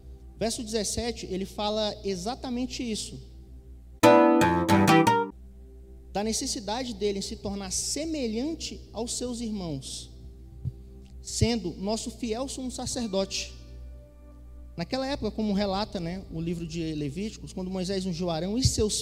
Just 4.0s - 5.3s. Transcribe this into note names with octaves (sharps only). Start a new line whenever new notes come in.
B3 D4 E4
F2
E2 G2
E3 G4
A#4